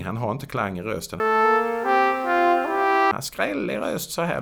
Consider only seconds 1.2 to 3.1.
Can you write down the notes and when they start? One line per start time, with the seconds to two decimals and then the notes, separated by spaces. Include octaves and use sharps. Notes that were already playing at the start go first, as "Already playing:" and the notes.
Already playing: A3 A4
1.44 A#3
1.84 C4 G4
2.26 F4
2.66 E4 G4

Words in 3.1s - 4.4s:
Han skrällig röst så här.